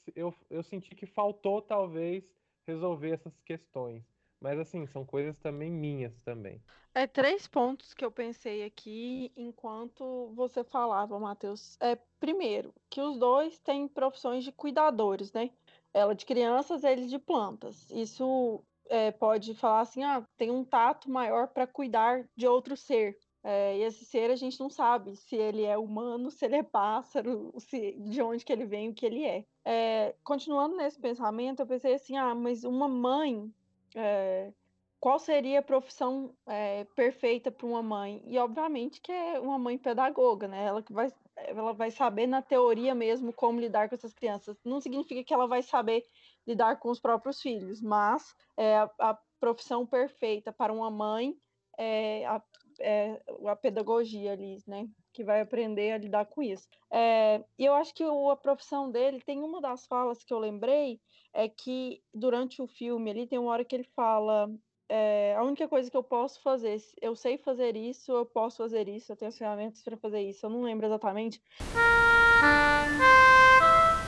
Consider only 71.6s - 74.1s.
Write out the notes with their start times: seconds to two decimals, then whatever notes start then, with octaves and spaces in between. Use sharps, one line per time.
71.76 A#4
72.42 D4
73.01 C5
73.61 E5